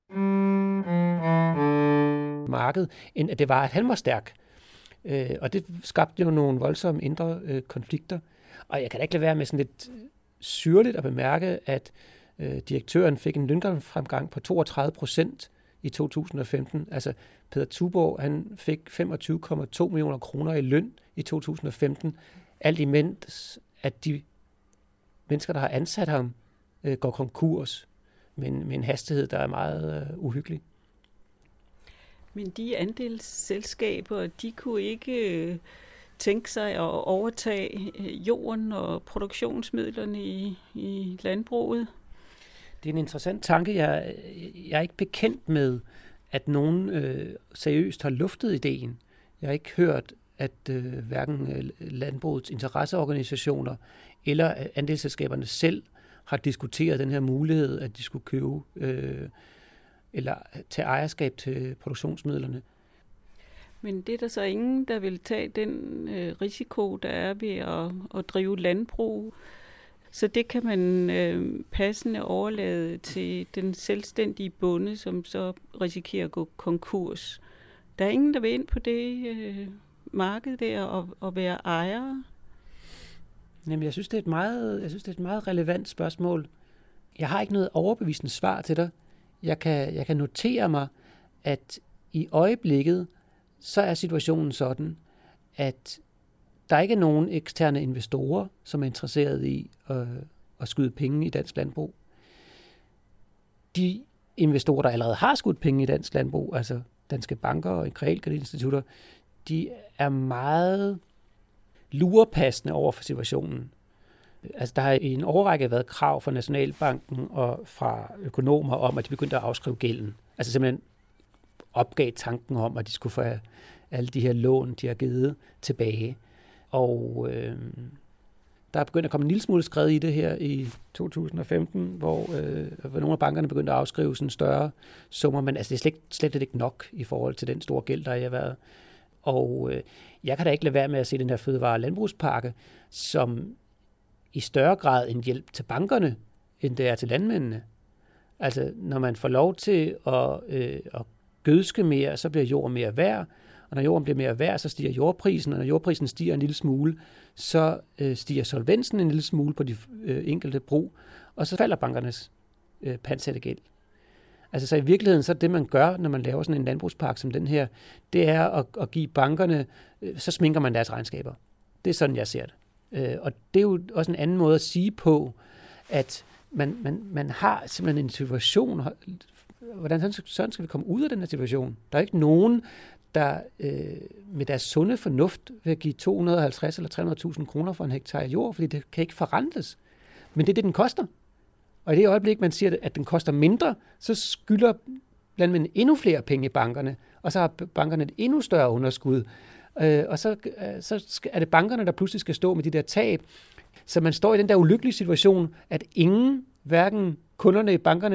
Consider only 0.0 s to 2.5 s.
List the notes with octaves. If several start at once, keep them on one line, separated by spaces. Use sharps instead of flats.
G3
F3
E3
D3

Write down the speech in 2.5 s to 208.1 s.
marked, end at det var, at han var stærk. Øh, og det skabte jo nogle voldsomme indre øh, konflikter. Og jeg kan da ikke lade være med sådan lidt øh, syrligt at bemærke, at øh, direktøren fik en lønfremgang på 32 procent i 2015. Altså Peter Tuborg, han fik 25,2 millioner kroner i løn i 2015, alt imens at de mennesker, der har ansat ham, øh, går konkurs med en, med en hastighed, der er meget øh, uhyggelig. Men de andelsselskaber, de kunne ikke øh, tænke sig at overtage øh, jorden og produktionsmidlerne i, i landbruget? Det er en interessant tanke. Jeg, jeg er ikke bekendt med, at nogen øh, seriøst har luftet ideen. Jeg har ikke hørt, at øh, hverken øh, landbrugets interesseorganisationer eller andelsselskaberne selv har diskuteret den her mulighed, at de skulle købe øh, eller tage ejerskab til produktionsmidlerne. Men det er der så ingen, der vil tage den øh, risiko, der er ved at, at drive landbrug. Så det kan man øh, passende overlade til den selvstændige bonde, som så risikerer at gå konkurs. Der er ingen, der vil ind på det øh, marked der og, og være ejer. Jamen, jeg synes, det er et meget, jeg synes, det er et meget relevant spørgsmål. Jeg har ikke noget overbevisende svar til dig. Jeg kan, jeg kan notere mig, at i øjeblikket, så er situationen sådan, at der ikke er nogen eksterne investorer, som er interesseret i at, at skyde penge i dansk landbrug. De investorer, der allerede har skudt penge i dansk landbrug, altså danske banker og kreditinstitutter, de er meget lurepassende over for situationen. Altså, der har i en årrække været krav fra Nationalbanken og fra økonomer om, at de begyndte at afskrive gælden. Altså simpelthen opgav tanken om, at de skulle få alle de her lån, de har givet tilbage. Og øh, der er begyndt at komme en lille smule skred i det her i 2015, hvor, øh, hvor nogle af bankerne begyndte at afskrive sådan større summer, men altså, det er slet, slet ikke nok i forhold til den store gæld, der har været. Og øh, jeg kan da ikke lade være med at se den her fødevare- og landbrugspakke som i større grad en hjælp til bankerne, end det er til landmændene. Altså, når man får lov til at, øh, at gødske mere, så bliver jorden mere værd, og når jorden bliver mere værd, så stiger jordprisen, og når jordprisen stiger en lille smule, så øh, stiger solvensen en lille smule på de øh, enkelte brug, og så falder bankernes øh, pansatte gæld. Altså så i virkeligheden, så det man gør, når man laver sådan en landbrugspark som den her, det er at, at give bankerne, øh, så sminker man deres regnskaber. Det er sådan, jeg ser det. Øh, og det er jo også en anden måde at sige på, at man, man, man har simpelthen en situation, hvordan sådan skal vi komme ud af den her situation? Der er ikke nogen, der øh, med deres sunde fornuft vil give 250 eller 300.000 kroner for en hektar jord, fordi det kan ikke forrentes. Men det er det, den koster. Og i det øjeblik, man siger, at den koster mindre, så skylder landmændene endnu flere penge i bankerne, og så har bankerne et endnu større underskud. Øh, og så, øh, så er det bankerne, der pludselig skal stå med de der tab. Så man står i den der ulykkelige situation, at ingen, hverken kunderne i bankerne,